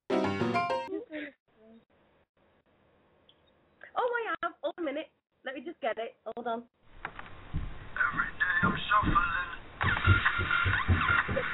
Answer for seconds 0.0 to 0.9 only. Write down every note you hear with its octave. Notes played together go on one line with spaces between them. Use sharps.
G3 C4 D#4 E4 F#4
G2
A#2 F#3 B3
F5 C6 D7
C5 A#5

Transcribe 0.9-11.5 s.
just. Oh, I have. Hold a minute. Let me just get it. Hold on. Every day I'm shuffling.